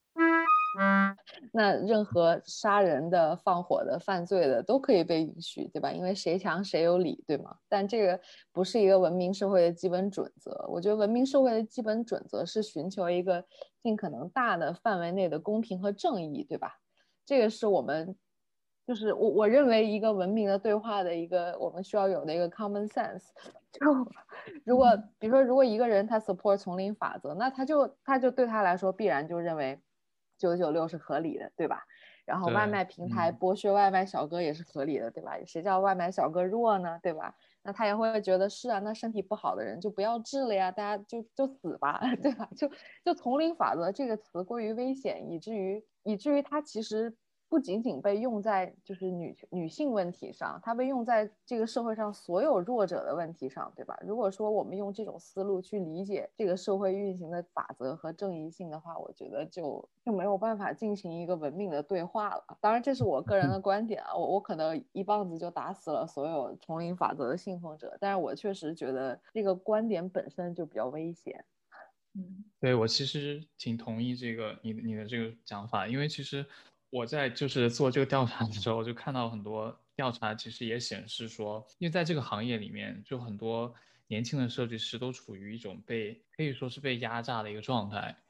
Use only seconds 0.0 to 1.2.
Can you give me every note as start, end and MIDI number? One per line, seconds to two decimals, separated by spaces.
0.18 0.45 64
0.46 0.69 87
0.77 1.04 55